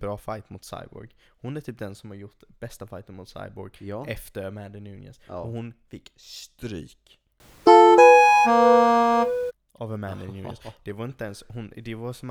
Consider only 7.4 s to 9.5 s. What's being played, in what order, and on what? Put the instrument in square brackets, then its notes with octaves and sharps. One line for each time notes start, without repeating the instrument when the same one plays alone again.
[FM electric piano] F4 [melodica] A4
[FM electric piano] B4 [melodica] G#5
[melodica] A#3